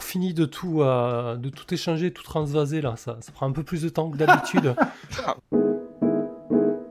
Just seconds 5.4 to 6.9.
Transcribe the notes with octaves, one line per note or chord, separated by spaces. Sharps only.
D#3 G#3 B3 E4 G#4
D#3 G#3 B3 E4 G#4
D#3 G#3 B3 E4 G#4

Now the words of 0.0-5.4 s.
fini de tout, euh, de tout échanger, tout transvaser là. Ça, ça prend un peu plus de temps que d'habitude. Ah